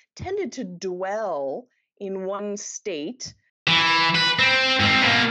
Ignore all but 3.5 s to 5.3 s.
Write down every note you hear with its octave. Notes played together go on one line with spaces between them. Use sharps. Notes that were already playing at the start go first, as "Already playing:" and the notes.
E3
B4
C4
G#2 C4
B2 A#3